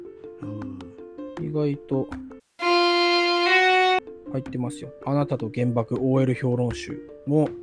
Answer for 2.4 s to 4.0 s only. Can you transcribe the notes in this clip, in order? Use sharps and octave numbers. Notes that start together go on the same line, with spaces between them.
F4
F#4